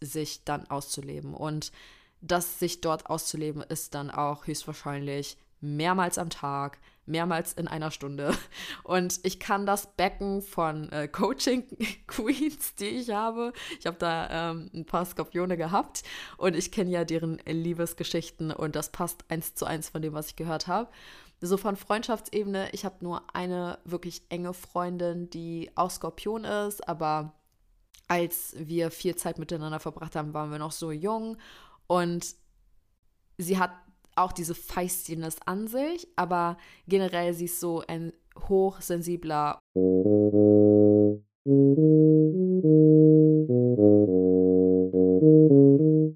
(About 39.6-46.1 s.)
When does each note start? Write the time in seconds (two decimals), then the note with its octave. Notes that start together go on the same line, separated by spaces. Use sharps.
39.76 F#2
40.05 G#2
40.32 G#2
41.47 C#3
41.77 D#3
42.34 F#3
42.63 D#3
43.49 B2
43.77 G#2
44.07 F#2
44.93 F#2
45.21 D#3
45.49 C#3
45.78 D#3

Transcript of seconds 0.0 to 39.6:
sich dann auszuleben. Und das sich dort auszuleben ist dann auch höchstwahrscheinlich mehrmals am Tag, mehrmals in einer Stunde. Und ich kann das Becken von äh, Coaching-Queens, die ich habe, ich habe da ähm, ein paar Skorpione gehabt und ich kenne ja deren Liebesgeschichten und das passt eins zu eins von dem, was ich gehört habe. So von Freundschaftsebene, ich habe nur eine wirklich enge Freundin, die auch Skorpion ist, aber als wir viel Zeit miteinander verbracht haben, waren wir noch so jung und sie hat auch diese Feistiness an sich, aber generell sie ist so ein hochsensibler